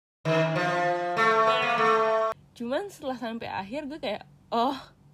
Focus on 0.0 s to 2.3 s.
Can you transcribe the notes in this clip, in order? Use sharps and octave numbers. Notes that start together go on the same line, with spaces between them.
D#3
F3
A3
B3
A#3
A3